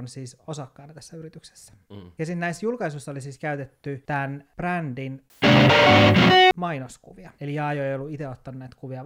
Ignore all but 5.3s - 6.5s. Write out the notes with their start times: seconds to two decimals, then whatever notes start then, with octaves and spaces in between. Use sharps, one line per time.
5.44 C3 D#3 G#3 A#3 D4 G#4
5.69 A4 A#4 C5 D5 A#5
5.86 G#2 C3 B3 D4 F#4 F#5
6.16 B2 F3 F#3 G#3
6.30 F#4